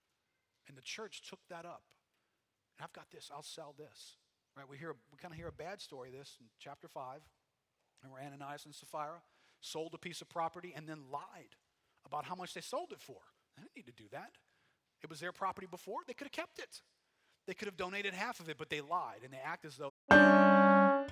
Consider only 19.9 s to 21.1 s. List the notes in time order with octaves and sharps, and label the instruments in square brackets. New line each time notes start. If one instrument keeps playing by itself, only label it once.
[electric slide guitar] G3 E5 [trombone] C#4 [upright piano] D4 [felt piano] G6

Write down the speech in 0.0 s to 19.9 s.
And the church took that up. And I've got this, I'll sell this. Right? We hear we kind of hear a bad story of this in chapter 5. and where Ananias and Sapphira sold a piece of property and then lied about how much they sold it for. They didn't need to do that. It was their property before. They could have kept it. They could have donated half of it, but they lied and they act as though